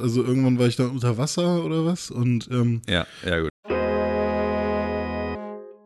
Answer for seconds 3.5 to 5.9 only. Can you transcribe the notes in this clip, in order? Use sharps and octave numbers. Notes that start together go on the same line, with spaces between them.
E2 G#3 B3 F#4 G#4 C5 D#5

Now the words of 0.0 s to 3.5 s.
Also irgendwann war ich dann unter Wasser oder was. Und, ähm, Ja, ja, gut.